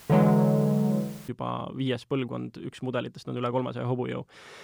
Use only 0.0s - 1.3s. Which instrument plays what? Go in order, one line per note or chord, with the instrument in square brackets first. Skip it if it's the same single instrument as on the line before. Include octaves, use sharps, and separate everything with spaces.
[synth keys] D3 E3 F#3 G#3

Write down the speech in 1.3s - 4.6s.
juba viies põlvkond, üks mudelitest on üle kolmesaja hobujõu.